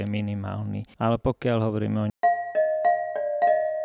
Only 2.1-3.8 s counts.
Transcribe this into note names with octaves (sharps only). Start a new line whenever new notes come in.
F5
D#5
F5
D5
F5
D#5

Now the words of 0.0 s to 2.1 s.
je minimálny. Ale pokiaľ hovoríme o